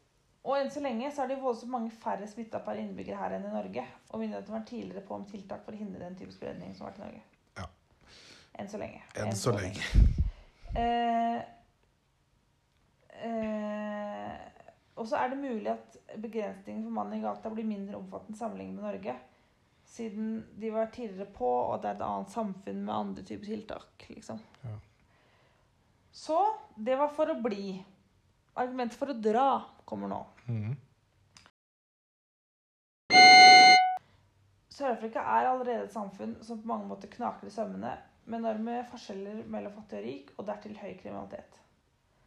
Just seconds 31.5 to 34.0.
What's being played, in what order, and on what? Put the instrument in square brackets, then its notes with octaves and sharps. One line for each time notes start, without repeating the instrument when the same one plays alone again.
[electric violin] F#5 C7